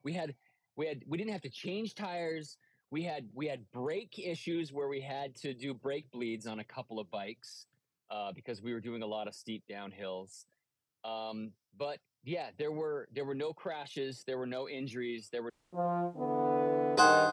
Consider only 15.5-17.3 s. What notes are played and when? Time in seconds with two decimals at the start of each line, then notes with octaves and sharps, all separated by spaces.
15.74 F3
16.16 D3 E3 B3
16.98 G2 D#3 G#4 C5 F#5